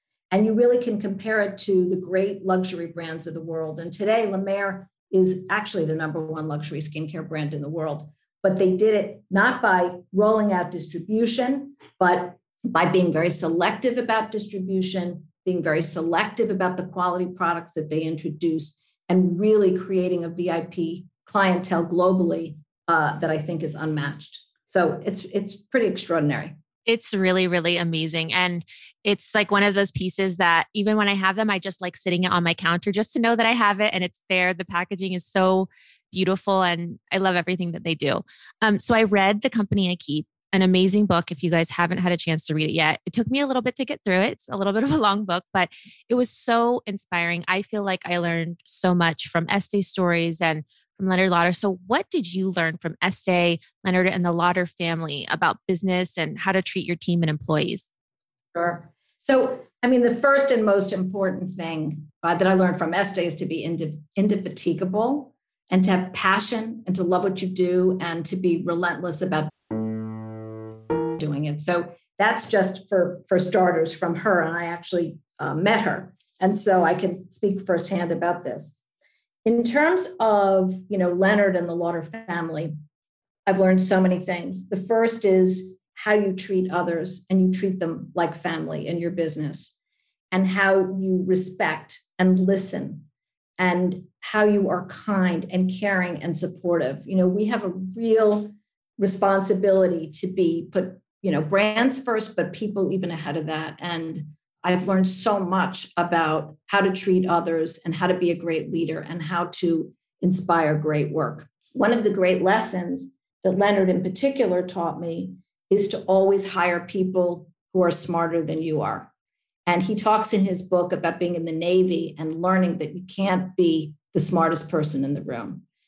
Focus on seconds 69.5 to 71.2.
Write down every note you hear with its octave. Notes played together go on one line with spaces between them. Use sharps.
A2
E3 A#4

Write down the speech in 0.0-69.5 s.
And you really can compare it to the great luxury brands of the world. And today, La Mer is actually the number one luxury skincare brand in the world. But they did it not by rolling out distribution, but by being very selective about distribution, being very selective about the quality products that they introduce, and really creating a VIP clientele globally uh, that I think is unmatched. So it's it's pretty extraordinary it's really really amazing. And it's like one of those pieces that even when i have them i just like sitting it on my counter just to know that i have it and it's there. The packaging is so beautiful and i love everything that they do. Um, so i read the company i keep an amazing book if you guys haven't had a chance to read it yet. It took me a little bit to get through it. It's a little bit of a long book but it was so inspiring. I feel like i learned so much from estee stories and from Leonard Lauder. So, what did you learn from Estee, Leonard, and the Lauder family about business and how to treat your team and employees? Sure. So, I mean, the first and most important thing uh, that I learned from Estee is to be indefatigable and to have passion and to love what you do and to be relentless about